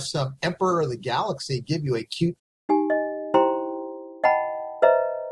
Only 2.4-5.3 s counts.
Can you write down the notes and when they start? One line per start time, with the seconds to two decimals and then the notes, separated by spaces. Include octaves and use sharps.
2.69 D#4 G4 G#5
2.90 D#5
3.34 E4 G4 C5 G5 A#5 C6
4.24 D#5 F#5 G5 A5 B5
4.82 B4 C5 D#5 E5 A#5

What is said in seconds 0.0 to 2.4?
some emperor of the galaxy give you a cute